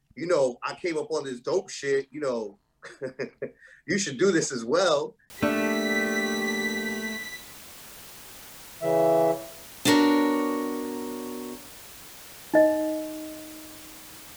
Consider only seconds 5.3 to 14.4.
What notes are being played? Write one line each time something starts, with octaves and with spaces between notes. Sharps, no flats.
A#1 A3 A#3 D4 G4 B6
C#3 E3 E5
B3 D4 F#4 A#4 C#5 D5
D#4 D#5